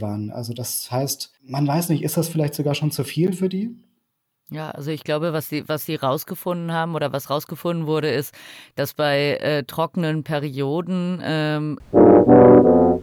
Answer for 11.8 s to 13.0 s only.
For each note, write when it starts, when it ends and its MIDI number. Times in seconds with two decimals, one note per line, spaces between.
11.94 12.19 35
11.94 12.19 43
11.94 12.19 46
12.27 12.58 40
12.27 12.58 43
12.27 12.58 47
12.27 12.58 54
12.27 12.58 59
12.27 12.58 62
12.63 12.91 41
12.63 12.91 47